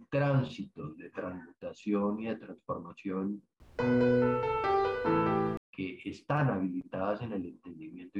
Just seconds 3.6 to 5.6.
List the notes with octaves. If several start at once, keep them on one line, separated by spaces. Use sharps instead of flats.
B2 B4
B4
A4
A4
G4
B4
A2 E3 A4
G4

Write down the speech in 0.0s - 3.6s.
tránsitos de transmutación y de transformación